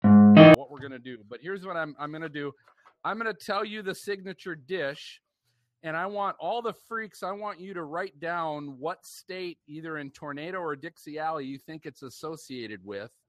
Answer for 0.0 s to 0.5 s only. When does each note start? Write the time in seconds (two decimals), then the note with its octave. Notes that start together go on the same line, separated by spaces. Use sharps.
0.04 G#2
0.37 E3 D#4